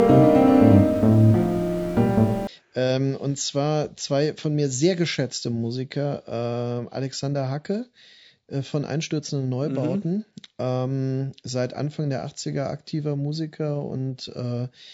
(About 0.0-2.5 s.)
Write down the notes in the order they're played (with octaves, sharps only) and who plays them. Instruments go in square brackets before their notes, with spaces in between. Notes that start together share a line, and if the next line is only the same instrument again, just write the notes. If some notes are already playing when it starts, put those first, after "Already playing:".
Already playing: [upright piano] G3 A3 A#3
[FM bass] C3 [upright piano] D#4
[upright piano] D4
C4
D4
[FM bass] A2
[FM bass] G2 [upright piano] D#4
[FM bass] A2
[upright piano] F3
[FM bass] A#2 [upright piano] G3
[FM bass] A2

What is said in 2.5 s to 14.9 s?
Ähm, und zwar zwei von mir sehr geschätzte Musiker, äh, Alexander Hacke äh, von Einstürzenden Neubauten, ähm, seit Anfang der 80er aktiver Musiker und äh,